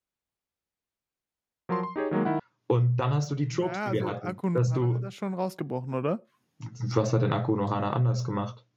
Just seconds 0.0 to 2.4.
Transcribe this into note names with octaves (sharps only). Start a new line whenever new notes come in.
F3 F#3 A#4 A5 C6
C6
D#4 G4 G#4 C#5
D#3 F#3 G#3 A#3
D#3 E4 F#5